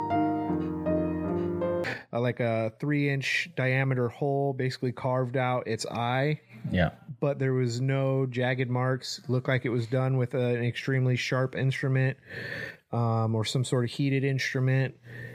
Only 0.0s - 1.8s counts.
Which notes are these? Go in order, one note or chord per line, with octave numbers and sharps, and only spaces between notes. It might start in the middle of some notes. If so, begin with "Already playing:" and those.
Already playing: G#2 D#3 A#5
G#2 D#3 F5
F2 D#3
F2 D#3 D#5
G2 F3
F3 C5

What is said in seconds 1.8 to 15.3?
uh, like a three inch diameter hole basically carved out its eye Yeah. but there was no jagged marks. Looked like it was done with an extremely sharp instrument um, or some sort of heated instrument,